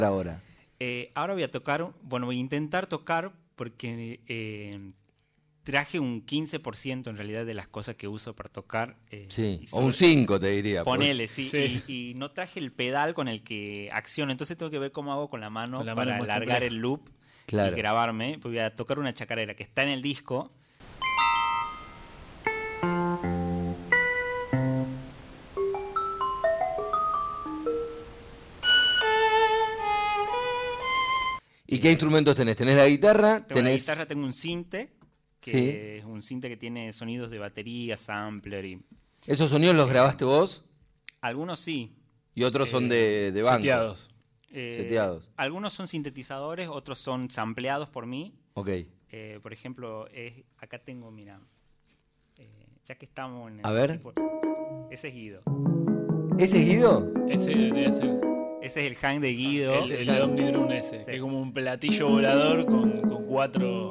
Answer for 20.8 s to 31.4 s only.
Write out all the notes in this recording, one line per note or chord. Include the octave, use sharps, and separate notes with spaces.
C6 C7 D7
A#5 D#6 E6 B6 E7
G7
A4
F3
F2
B4
C3
G4
G#5
E6
C6
E5
F#5
G#4
D#6
D6
D#4
A#4
F#6
A4
G#4
B4
C6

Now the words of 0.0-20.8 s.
ahora? Eh, ahora voy a tocar, bueno, voy a intentar tocar porque eh, traje un 15% en realidad de las cosas que uso para tocar. eh, Sí, o un sobre- 5 te diría. Ponele, sí. Sí. Y, y no traje el pedal con el que acciono, entonces tengo que ver cómo hago con la mano Con la mano para alargar el loop Claro. y grabarme. Voy a tocar una chacarera que está en el disco.